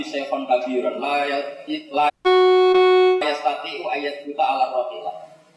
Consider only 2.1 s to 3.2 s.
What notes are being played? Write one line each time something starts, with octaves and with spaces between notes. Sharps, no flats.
F#4
F#4